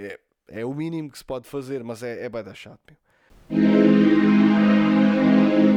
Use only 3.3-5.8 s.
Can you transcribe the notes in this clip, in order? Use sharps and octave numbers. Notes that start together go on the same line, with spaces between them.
E3 G#3 C4 D#4